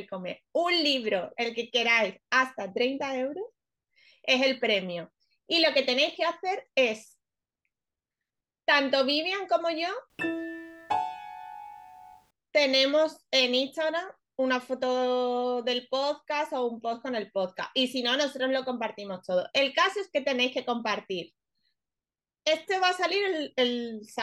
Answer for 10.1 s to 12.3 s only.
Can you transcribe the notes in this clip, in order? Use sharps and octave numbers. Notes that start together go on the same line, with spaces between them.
E4 A6 E7
F#5 G#5 A5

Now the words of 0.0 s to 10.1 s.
el comer. Un libro, el que queráis, hasta 30 euros, es el premio. Y lo que tenéis que hacer es, tanto Vivian como yo,